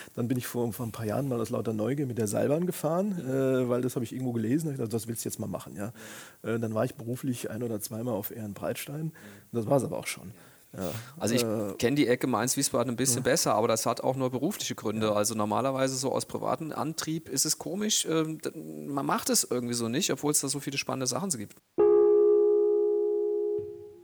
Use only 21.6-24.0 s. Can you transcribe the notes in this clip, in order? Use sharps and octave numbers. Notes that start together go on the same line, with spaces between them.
F4 G#4